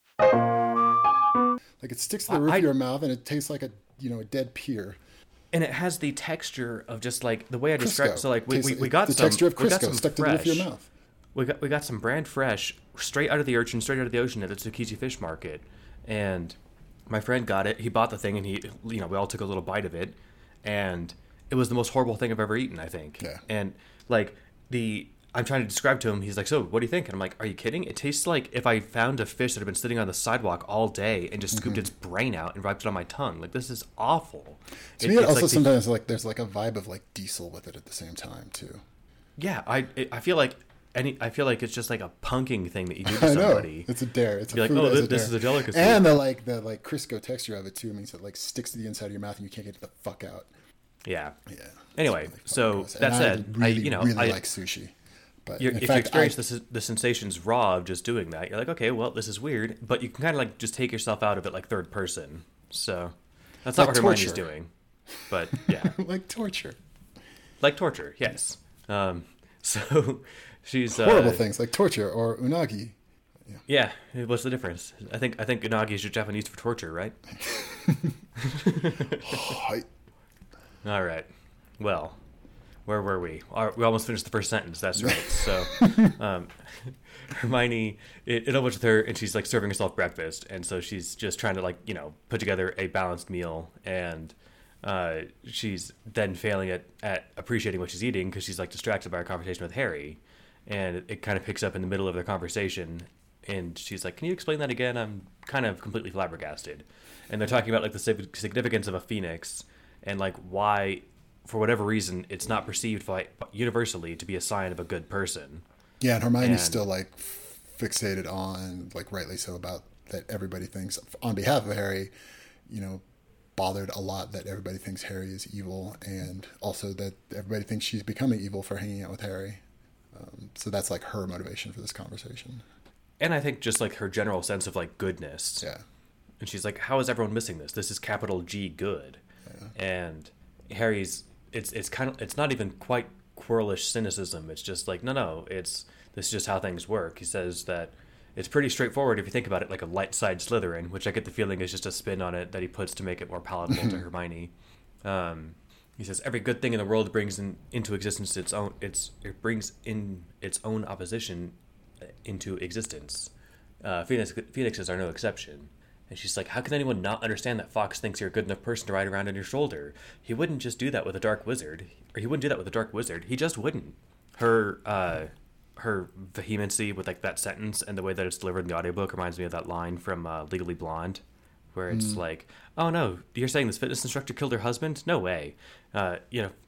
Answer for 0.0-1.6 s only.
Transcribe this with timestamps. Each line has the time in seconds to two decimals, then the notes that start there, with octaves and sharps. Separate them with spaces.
0.19 C5 D#5 G#5
0.33 A#2 F5
0.75 D6
1.04 G#5
1.35 B3